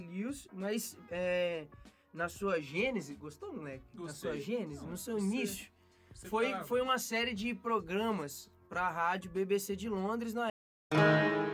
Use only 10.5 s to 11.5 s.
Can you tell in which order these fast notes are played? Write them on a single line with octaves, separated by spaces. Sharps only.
D#3 A2 G#3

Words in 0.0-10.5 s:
Lewis, mas é, na sua gênese, gostou, moleque? Na Gostei. sua gênese, Não, no seu você- início, Você foi, tá- foi uma série de programas para a rádio BBC de Londres na